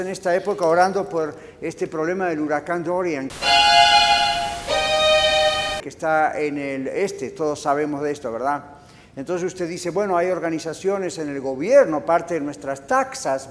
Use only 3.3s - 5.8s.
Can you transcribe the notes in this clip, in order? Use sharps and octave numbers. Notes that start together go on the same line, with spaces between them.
F5 G#5 F6 F#6
D#5 G5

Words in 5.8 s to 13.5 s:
que está en el este. Todos sabemos de esto, ¿verdad? Entonces usted dice, bueno, hay organizaciones en el gobierno, parte de nuestras taxas